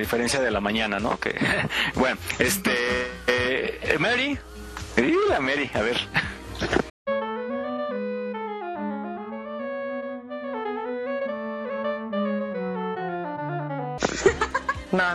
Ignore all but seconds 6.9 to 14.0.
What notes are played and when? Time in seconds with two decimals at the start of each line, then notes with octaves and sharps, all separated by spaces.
7.08 A3 C#5
7.22 A4
7.37 B4
7.50 B3 C#5
7.64 D5
7.78 D5
7.91 G#3 B4
8.34 A4
8.47 G#4
8.62 F4
8.76 G#3 D4
8.90 C#4
9.04 F4
9.18 A3 G#4
9.32 C#5
9.45 D5
9.59 B3 C#5
10.02 C#5
10.30 D5
10.44 B3 C#5
10.54 A4
10.65 G#4
10.76 A4
10.86 B4
11.07 C#5
11.21 C#5
11.28 A3 D5
11.65 B4
11.70 A3 C#5
11.84 D5
12.12 G#3 D5
12.26 C#5
12.40 C#5
12.54 F#3 B4
12.76 A4
12.96 F3 F#4
13.10 F4
13.25 D4
13.38 D3 D4
13.49 F4
13.60 D4
13.69 C#4
13.80 B3